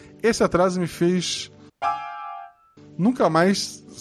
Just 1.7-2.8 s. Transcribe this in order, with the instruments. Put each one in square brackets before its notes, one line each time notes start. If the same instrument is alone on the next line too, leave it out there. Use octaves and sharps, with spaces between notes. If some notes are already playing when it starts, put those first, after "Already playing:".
[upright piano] F5 G5 G#5 D6 E6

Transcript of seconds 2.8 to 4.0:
nunca mais